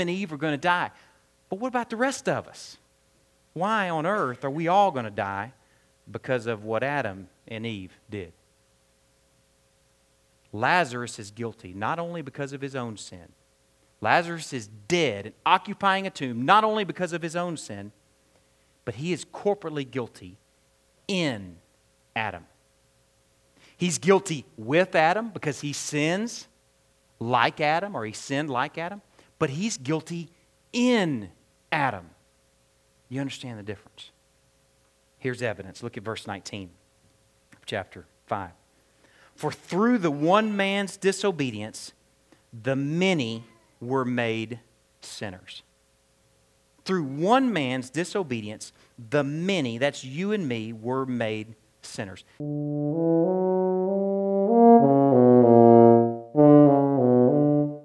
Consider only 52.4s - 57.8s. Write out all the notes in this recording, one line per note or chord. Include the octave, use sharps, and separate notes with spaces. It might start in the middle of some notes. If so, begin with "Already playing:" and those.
Already playing: D3
E3
F#3
G3
A#3
C#3
B2
A#2
D3
C#3
B2
D3